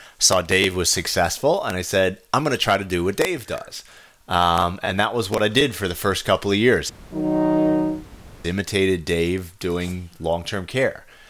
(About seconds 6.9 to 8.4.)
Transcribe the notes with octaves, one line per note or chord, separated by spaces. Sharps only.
D#3 F#3 D#4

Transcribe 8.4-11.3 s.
Imitated Dave doing long term care.